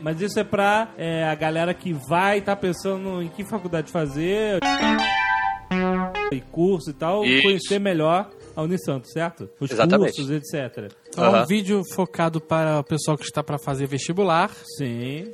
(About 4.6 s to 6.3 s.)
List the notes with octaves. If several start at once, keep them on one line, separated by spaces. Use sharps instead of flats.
C#4 F#5
A3 D4 A#6
G5 A5 B5
F#3
G#4